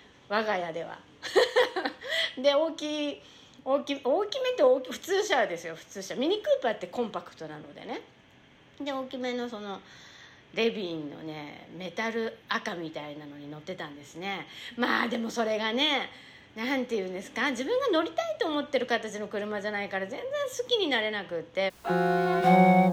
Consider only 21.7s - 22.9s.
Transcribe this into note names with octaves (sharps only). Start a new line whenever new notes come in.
F3 F4 F#4 G#5 E6
F3 F#3 F#5 G#5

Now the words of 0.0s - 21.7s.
我が家では。で大きい大き大きめって大き普通車ですよ普通車。ミニクーパーってコンパクトなのでね。で大きめのそのレビンのねメタル赤みたいなのに乗ってたんですね。まあでもそれがねなんて言うんですか？自分が乗りたいと思ってる形の車じゃないから全然好きになれなくって。